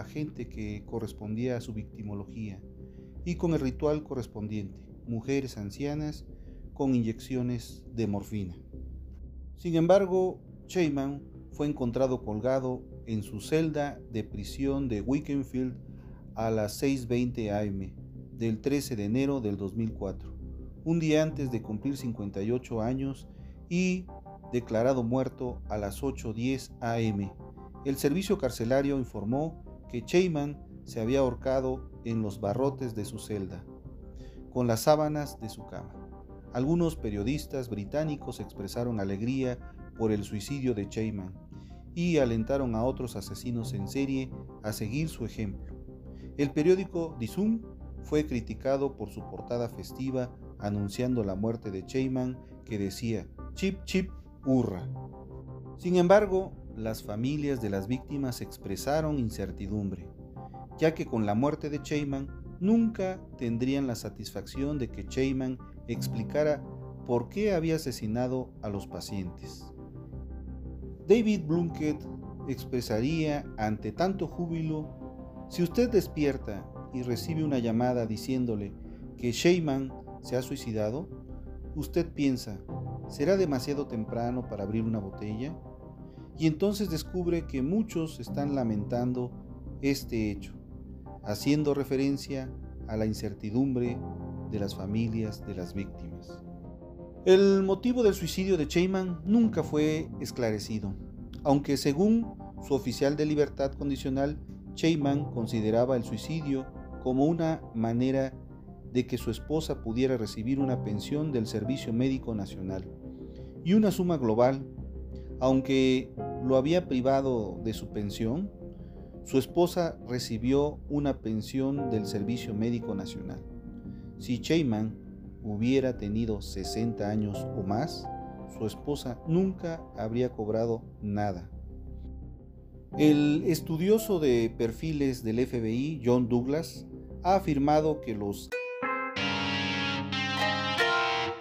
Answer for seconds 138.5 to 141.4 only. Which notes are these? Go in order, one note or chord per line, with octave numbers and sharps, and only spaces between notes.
B4
C4 G#4 C5
G2 C#3 C#4 A#4
C4
D#5 G#5 B5
E4 F4 A#4 E5 G5